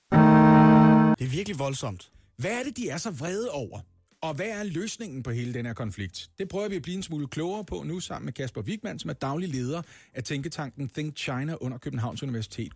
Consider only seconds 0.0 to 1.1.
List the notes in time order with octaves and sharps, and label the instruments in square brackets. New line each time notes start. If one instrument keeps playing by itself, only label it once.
[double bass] D#3 A3